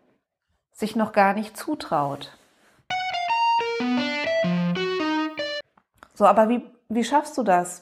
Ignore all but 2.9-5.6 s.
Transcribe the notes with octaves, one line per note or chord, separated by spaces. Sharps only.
F#5
F5
A#5
A#4
B3
D4
E5
F3
F#4
D#4
D5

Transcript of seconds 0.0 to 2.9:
sich noch gar nicht zutraut.